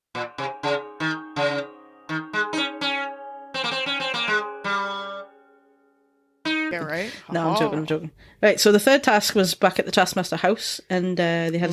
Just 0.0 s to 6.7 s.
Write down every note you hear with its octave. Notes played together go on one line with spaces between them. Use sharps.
A#2
C3
C#3
D#3
C#3
D#3
G#3
D#4
C#4
C#4
C4
A#3
C4
C#4
C4
A#3
G#3
G3
D#4